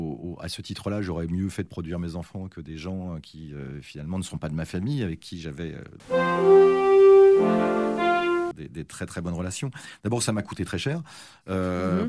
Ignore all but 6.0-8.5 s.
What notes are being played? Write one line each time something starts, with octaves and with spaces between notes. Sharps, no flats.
F3 C4 C5
G4
F3 A3 D4
F4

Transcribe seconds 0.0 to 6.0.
à ce titre-là, j'aurais mieux fait de produire mes enfants que des gens qui euh, finalement ne sont pas de ma famille, avec qui j'avais euh,